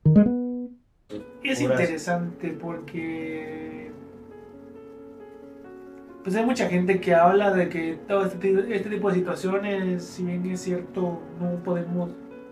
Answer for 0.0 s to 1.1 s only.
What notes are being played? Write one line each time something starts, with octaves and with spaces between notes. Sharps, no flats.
D#3
G#3
B3